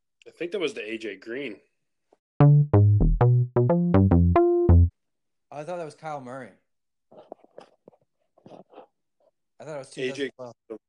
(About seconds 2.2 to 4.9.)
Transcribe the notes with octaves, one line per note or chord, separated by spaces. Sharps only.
D3
G#2
E1
B2
B2
F3
G2
F2
F4
F2